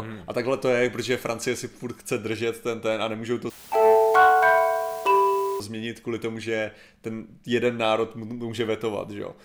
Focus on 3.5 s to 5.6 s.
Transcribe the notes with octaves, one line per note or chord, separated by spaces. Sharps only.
A4 E5 G5 A5
F#5 C6 C#6 F6 F#6
E5 B5 G6 C#7
G4 B5 E7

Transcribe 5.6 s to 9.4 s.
změnit kvůli tomu, že ten jeden národ může vetovat, že jo.